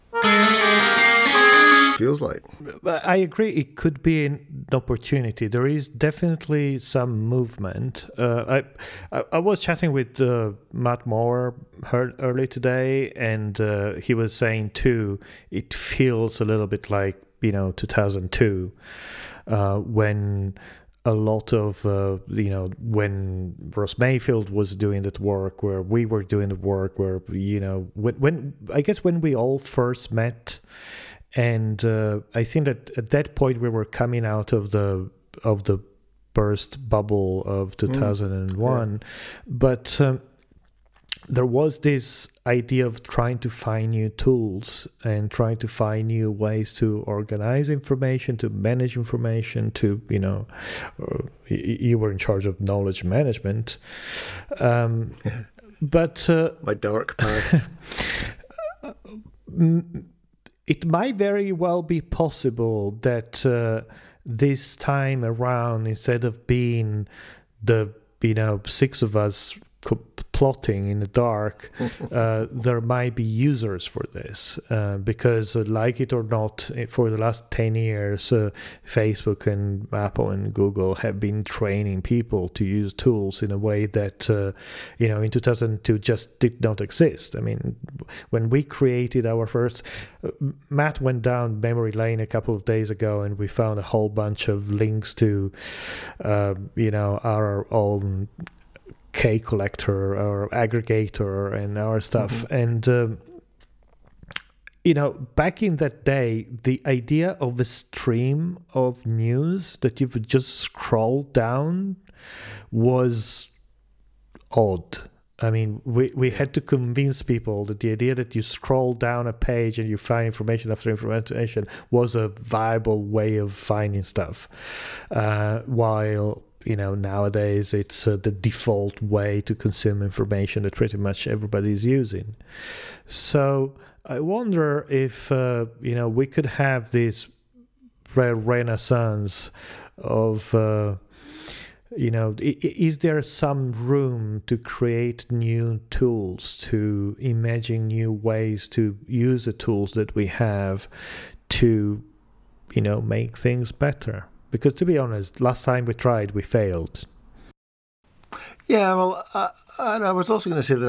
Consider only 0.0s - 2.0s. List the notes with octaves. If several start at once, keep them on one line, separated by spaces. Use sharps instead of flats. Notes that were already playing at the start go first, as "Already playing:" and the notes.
A#4
G#3 A4
A3
G#3 G4
A#3
A#3
C#4
C4 G#4
D4
C#4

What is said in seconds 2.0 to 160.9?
feels like. I agree. It could be an opportunity. There is definitely some movement. Uh, I, I, was chatting with uh, Matt Moore early today, and uh, he was saying too. It feels a little bit like you know 2002 uh, when a lot of uh, you know when Ross Mayfield was doing that work, where we were doing the work, where you know when, when I guess when we all first met, and uh, I think that at that point we were coming out of the of the burst bubble of 2001, mm. yeah. but um, there was this idea of trying to find new tools and trying to find new ways to organize information, to manage information, to you know, uh, you were in charge of knowledge management. Um, but uh, my dark past it might very well be possible that uh, this time around, instead of being the you know six of us plotting in the dark, uh, there might be users for this uh, because, uh, like it or not, eh, for the last 10 years, uh, Facebook and Apple and Google have been training people to use tools in a way that, uh, you know, in 2002 just did not exist. I mean, when we created our first, uh, Matt went down memory lane a couple of days ago and we found a whole bunch of links to, you know, our own K collector or aggregator and our stuff. Mm-hmm. And um, you know, back in that day, the idea of a stream of news that you would just scroll down was odd. I mean, we, we had to convince people that the idea that you scroll down a page and you find information after information was a viable way of finding stuff. Uh, while, you know, nowadays it's uh, the default way to consume information that pretty much everybody is using. So I wonder if, uh, you know, we could have this renaissance of uh, you know is there some room to create new tools to imagine new ways to use the tools that we have to you know make things better because to be honest last time we tried we failed yeah well I, I was also going to say that